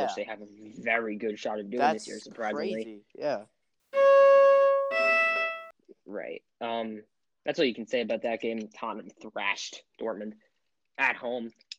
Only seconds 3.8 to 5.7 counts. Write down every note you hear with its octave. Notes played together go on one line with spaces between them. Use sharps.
C#5
E5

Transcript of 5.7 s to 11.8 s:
Right. Um, that's all you can say about that game. Tottenham thrashed Dortmund at home.